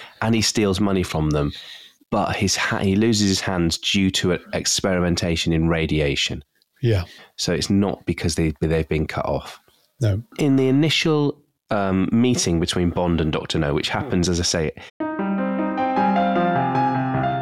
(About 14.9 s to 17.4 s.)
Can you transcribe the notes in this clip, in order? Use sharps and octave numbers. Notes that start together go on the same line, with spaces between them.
D#4
G3
C4
D#4
C4 G5
G3 G#5
C4 F5
F3 F5
C3 G#5
C3 G#5
C3
C2
F5